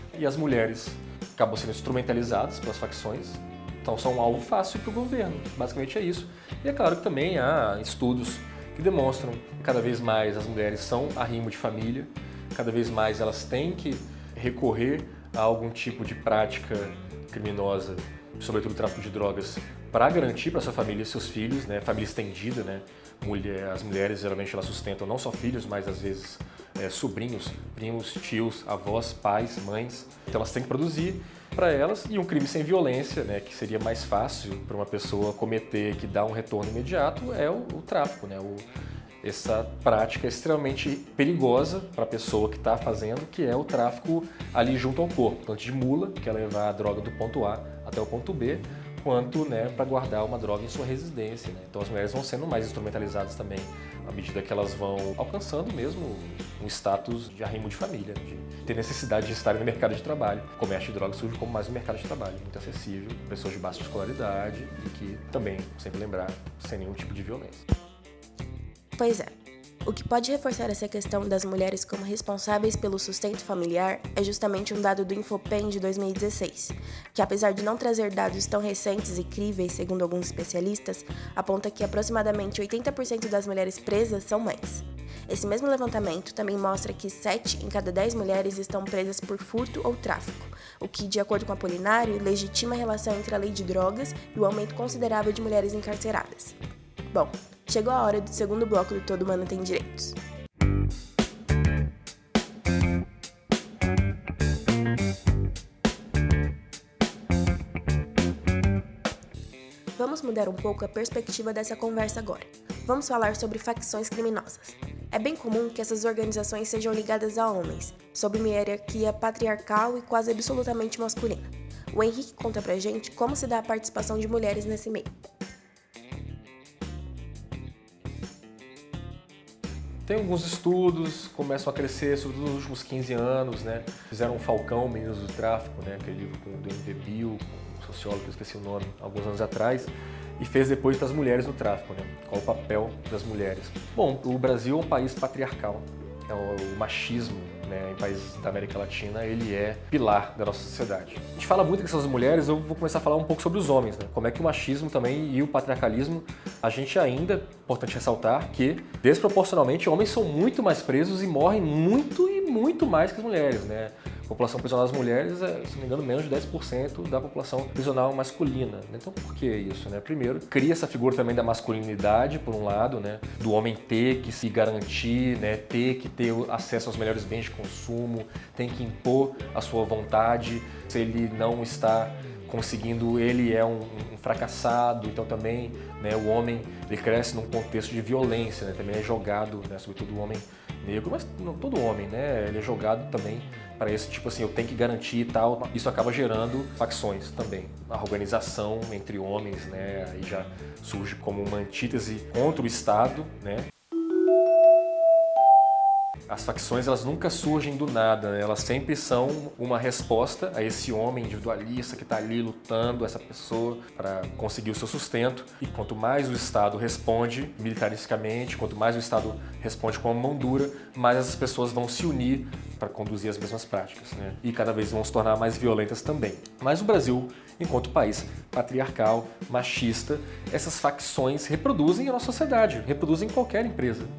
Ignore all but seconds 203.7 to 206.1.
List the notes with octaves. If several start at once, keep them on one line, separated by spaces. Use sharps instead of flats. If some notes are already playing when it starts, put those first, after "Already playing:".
E4
F#4
E5
E5
E5
G5